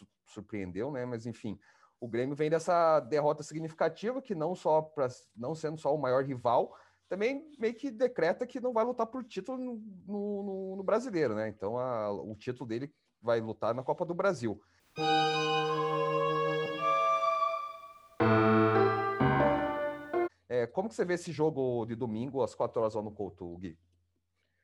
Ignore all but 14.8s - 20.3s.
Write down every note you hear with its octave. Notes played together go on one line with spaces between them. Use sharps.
D#3 D#4 G5 D#6 F#6
C6
C#5
E5 D6
A2
G4
C#2
D4
F4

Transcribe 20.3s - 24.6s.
É, como que você vê esse jogo de domingo às quatro horas lá no Couto, Gui?